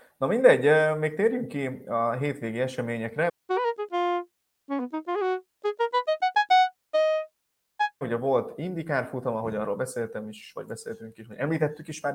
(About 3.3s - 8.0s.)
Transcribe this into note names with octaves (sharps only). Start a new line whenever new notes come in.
F#4
B4
A#4
G#4
F4
C#4
B3
D#4
F4
G#4
F#4
G#4
A#4
B4
D#5
F#5
G#5
F#5
D#5
G#5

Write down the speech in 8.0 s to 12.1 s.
Ugye volt indikár futam, ahogy arról beszéltem is, vagy beszéltünk is, vagy említettük is már